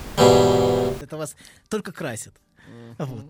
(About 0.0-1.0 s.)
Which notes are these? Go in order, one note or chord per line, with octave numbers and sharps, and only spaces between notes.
G#2 B2 E3 G3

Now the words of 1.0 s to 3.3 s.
это вас только красит. Вот,